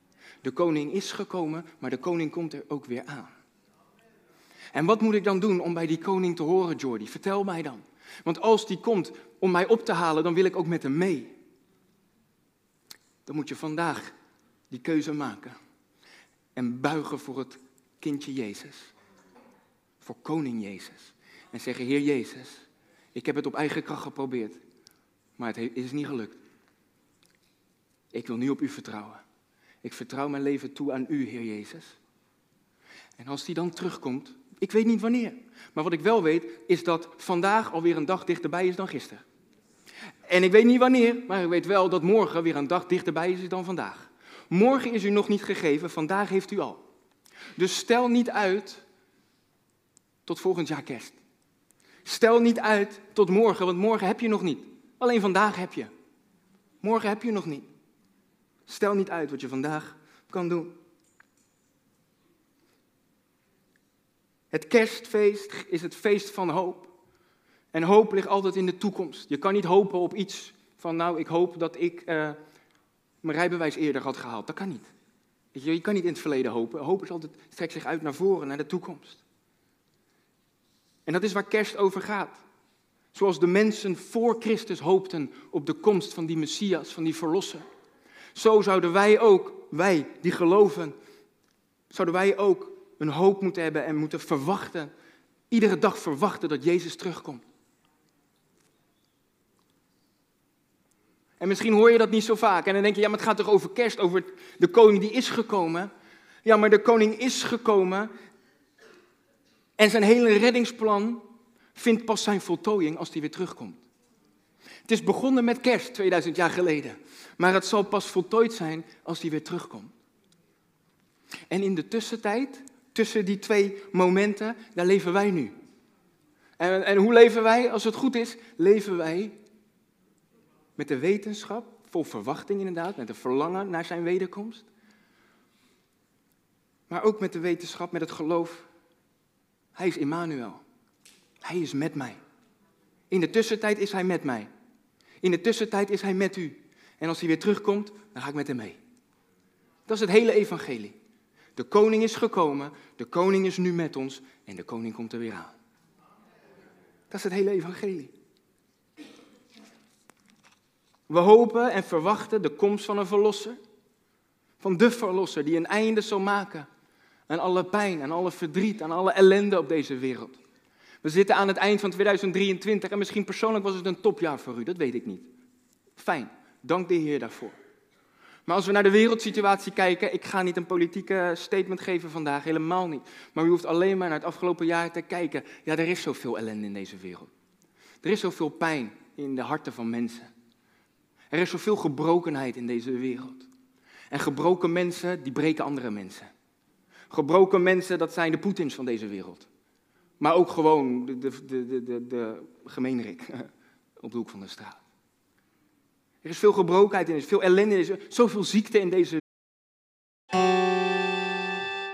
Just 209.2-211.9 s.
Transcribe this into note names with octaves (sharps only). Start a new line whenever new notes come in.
F#3 G4 A5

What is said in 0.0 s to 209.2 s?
De koning is gekomen, maar de koning komt er ook weer aan. En wat moet ik dan doen om bij die koning te horen, Jordi? Vertel mij dan. Want als die komt om mij op te halen, dan wil ik ook met hem mee. Dan moet je vandaag die keuze maken. En buigen voor het kindje Jezus. Voor koning Jezus. En zeggen, Heer Jezus, ik heb het op eigen kracht geprobeerd. Maar het is niet gelukt. Ik wil nu op u vertrouwen. Ik vertrouw mijn leven toe aan u, Heer Jezus. En als die dan terugkomt, ik weet niet wanneer. Maar wat ik wel weet, is dat vandaag alweer een dag dichterbij is dan gisteren. En ik weet niet wanneer, maar ik weet wel dat morgen weer een dag dichterbij is dan vandaag. Morgen is u nog niet gegeven, vandaag heeft u al. Dus stel niet uit tot volgend jaar kerst. Stel niet uit tot morgen, want morgen heb je nog niet. Alleen vandaag heb je. Morgen heb je nog niet. Stel niet uit wat je vandaag kan doen. Het kerstfeest is het feest van hoop. En hoop ligt altijd in de toekomst. Je kan niet hopen op iets van, nou, ik hoop dat ik uh, mijn rijbewijs eerder had gehaald. Dat kan niet. Je, je kan niet in het verleden hopen. Hoop is altijd, strekt zich uit naar voren, naar de toekomst. En dat is waar kerst over gaat. Zoals de mensen voor Christus hoopten op de komst van die Messias, van die Verlosser. Zo zouden wij ook, wij die geloven, zouden wij ook een hoop moeten hebben en moeten verwachten, iedere dag verwachten dat Jezus terugkomt. En misschien hoor je dat niet zo vaak en dan denk je, ja, maar het gaat toch over kerst, over de koning die is gekomen. Ja, maar de koning is gekomen en zijn hele reddingsplan vindt pas zijn voltooiing als hij weer terugkomt. Het is begonnen met kerst 2000 jaar geleden, maar het zal pas voltooid zijn als hij weer terugkomt. En in de tussentijd tussen die twee momenten, daar leven wij nu. En, en hoe leven wij? Als het goed is, leven wij met de wetenschap, vol verwachting inderdaad, met een verlangen naar zijn wederkomst. Maar ook met de wetenschap, met het geloof. Hij is Immanuel. Hij is met mij. In de tussentijd is hij met mij. In de tussentijd is hij met u. En als hij weer terugkomt, dan ga ik met hem mee. Dat is het hele evangelie. De koning is gekomen, de koning is nu met ons en de koning komt er weer aan. Dat is het hele evangelie. We hopen en verwachten de komst van een verlosser. Van de verlosser die een einde zal maken aan alle pijn, aan alle verdriet, aan alle ellende op deze wereld. We zitten aan het eind van 2023 en misschien persoonlijk was het een topjaar voor u, dat weet ik niet. Fijn, dank de Heer daarvoor. Maar als we naar de wereldsituatie kijken, ik ga niet een politieke statement geven vandaag, helemaal niet. Maar u hoeft alleen maar naar het afgelopen jaar te kijken. Ja, er is zoveel ellende in deze wereld. Er is zoveel pijn in de harten van mensen. Er is zoveel gebrokenheid in deze wereld. En gebroken mensen, die breken andere mensen. Gebroken mensen, dat zijn de Poetins van deze wereld. Maar ook gewoon de, de, de, de, de gemeenrik op de hoek van de straat. Er is veel gebrokenheid in, er is veel ellende, er is zoveel ziekte in deze